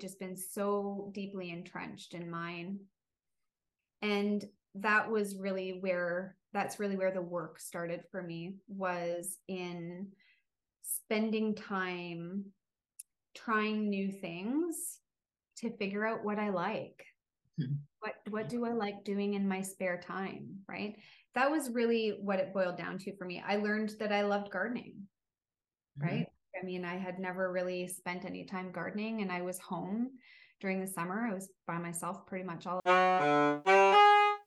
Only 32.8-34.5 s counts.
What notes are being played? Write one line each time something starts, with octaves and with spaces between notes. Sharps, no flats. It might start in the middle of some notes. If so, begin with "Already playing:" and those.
F#3
D3
G3
G#4